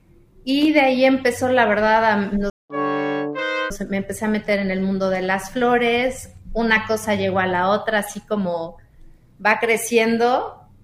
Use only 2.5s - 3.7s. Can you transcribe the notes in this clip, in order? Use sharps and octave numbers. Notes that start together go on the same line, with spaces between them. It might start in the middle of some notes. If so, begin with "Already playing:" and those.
D3 G3 C#5 C#6
D#4 B4 C5